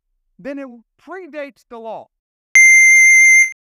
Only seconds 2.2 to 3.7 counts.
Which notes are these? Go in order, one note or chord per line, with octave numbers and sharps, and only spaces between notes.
C7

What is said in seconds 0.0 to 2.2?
then it predates the law.